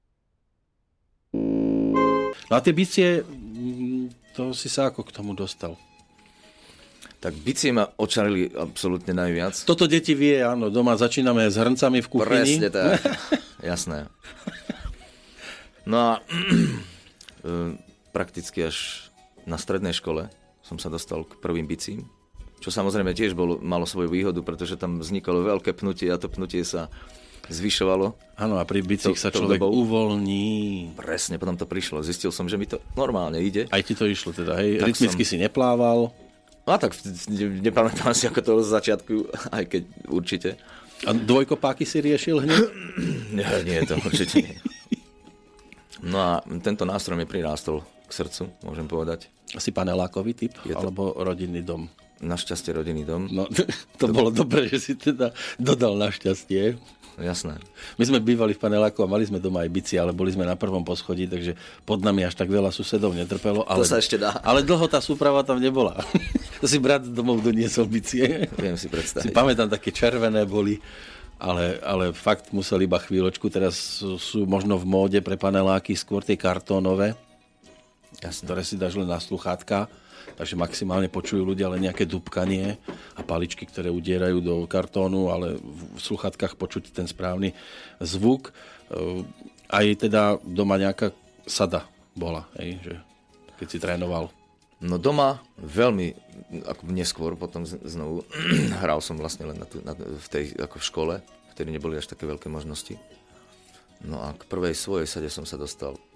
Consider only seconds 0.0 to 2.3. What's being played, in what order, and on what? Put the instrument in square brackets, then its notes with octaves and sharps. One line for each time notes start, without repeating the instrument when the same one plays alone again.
[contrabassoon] A1
[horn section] G#4 C5 C6